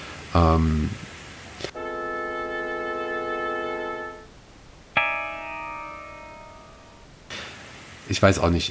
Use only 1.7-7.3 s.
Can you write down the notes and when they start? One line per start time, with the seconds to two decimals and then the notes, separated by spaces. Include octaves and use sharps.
1.75 G#3 B3 C4 F4 A4
4.97 D#4 D5 E5 G#5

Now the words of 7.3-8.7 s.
ich weiß auch nicht.